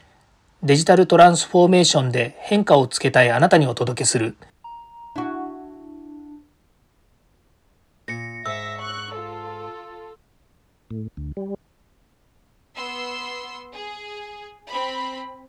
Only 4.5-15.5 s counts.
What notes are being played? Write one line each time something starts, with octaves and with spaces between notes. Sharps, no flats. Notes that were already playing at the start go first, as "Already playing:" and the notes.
A#5
D4 E4 F#4
A#2 A#6 C#7
G#2 E5 E6 A#6
C#6 F#6
F4 A4
A2
D2
G3
B3 C6 E6
G#4
C4 B5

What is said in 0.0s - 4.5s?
デジタルトランスフォーメーションで変化をつけたいあなたにお届けする